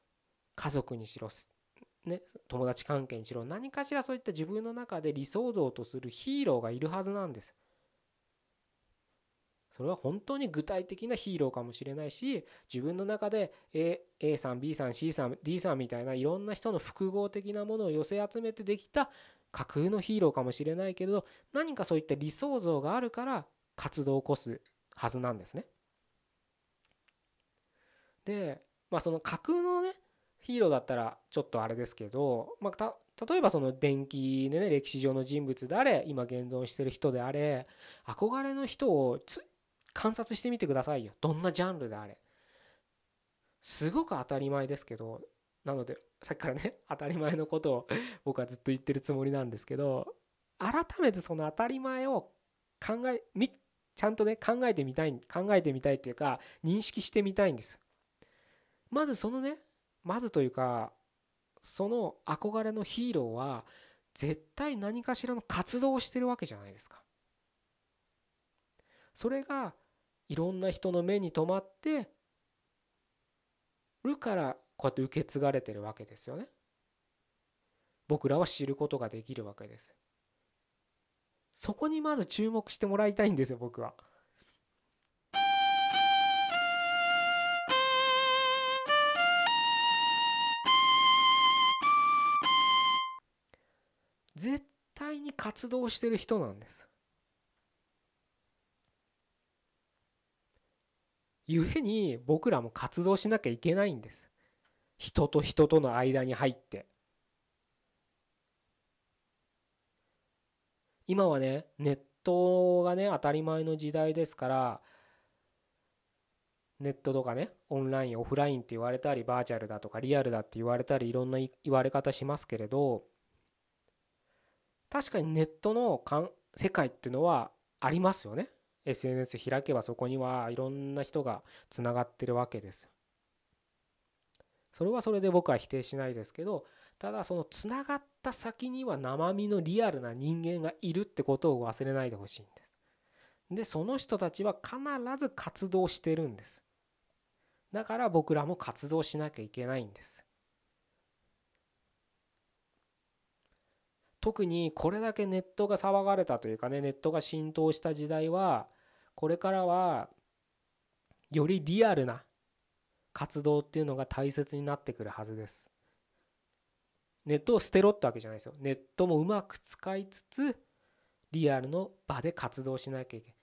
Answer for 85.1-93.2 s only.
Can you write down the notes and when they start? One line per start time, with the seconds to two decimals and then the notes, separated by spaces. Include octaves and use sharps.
85.34 G5
85.93 G5
86.51 F5
87.69 C5
88.87 D5
89.17 F5
89.47 A#5
90.65 C6
91.82 D6
92.43 C6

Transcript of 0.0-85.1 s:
家族にしろね友達関係にしろ何かしらそういった自分の中で理想像とするヒーローがいるはずなんです。それは本当に具体的なヒーローかもしれないし自分の中で A, A さん B さん C さん D さんみたいないろんな人の複合的なものを寄せ集めてできた 架空のヒーローかもしれないけれど何かそういった理想像があるから活動を起こすはずなんですね。でまあその架空のねヒーローだったらちょっとあれですけど、まあ、例えばその電気でね歴史上の人物であれ今現存してる人であれ憧れの人をつ観察してみてくださいよ。どんなジャンルであれ。すごく当たり前ですけどなのでさっきからね 当たり前のことを僕はずっと言ってるつもりなんですけど改めてその当たり前を考えみちゃんとね考えてみたい考えてみたいっていうか認識してみたいんです。まずそのねまずというかその憧れのヒーローは絶対何かしらの活動をしてるわけじゃないですか。それがいろんな人の目に留まってるからこうやって受け継がれてるわけですよね。僕らは知ることができるわけです。そこにまず注目してもらいたいんですよ僕は。